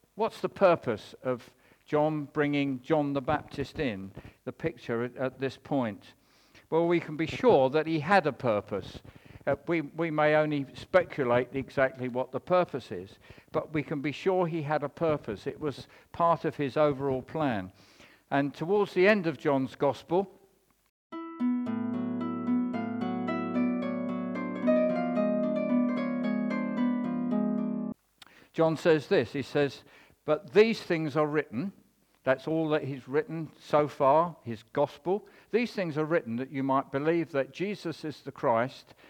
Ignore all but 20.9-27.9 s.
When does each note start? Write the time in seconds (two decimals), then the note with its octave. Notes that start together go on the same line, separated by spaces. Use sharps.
21.12 E4
21.40 B3
21.66 A2
21.93 F#3
22.21 E4
22.47 B3
22.73 A2 F5
23.01 F#3 F#5
23.27 E4 E5
23.54 B3 D5
23.82 A2 C#5
24.09 F#3
24.35 D4 C5
24.55 C#5
24.62 B3 D#5
24.76 D5
24.89 F3
24.95 F5
25.15 G#3 D#5
25.43 D4
25.56 D5
25.69 B3
25.89 C5
25.96 F3 C#5
26.23 G#3 C#5
26.50 D4 C5
26.77 B3 B4
27.04 F3
27.31 G#3
27.58 D4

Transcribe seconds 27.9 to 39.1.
John says this He says, But these things are written. That's all that he's written so far, his gospel. These things are written that you might believe that Jesus is the Christ,